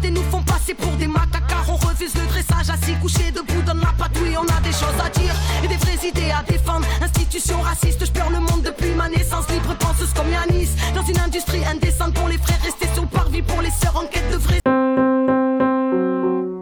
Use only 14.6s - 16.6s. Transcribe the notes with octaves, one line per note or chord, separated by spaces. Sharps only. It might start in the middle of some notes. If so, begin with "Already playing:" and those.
C4
C4
C4
C4
F#3
F#3